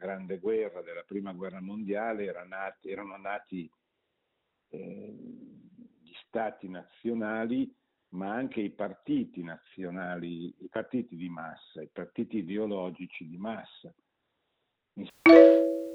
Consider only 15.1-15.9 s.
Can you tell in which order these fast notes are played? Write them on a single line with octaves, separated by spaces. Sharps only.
E4 E5 B4 C#5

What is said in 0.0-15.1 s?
grande guerra, della prima guerra mondiale, era nati, erano nati eh, gli stati nazionali ma anche i partiti nazionali, i partiti di massa, i partiti ideologici di massa. In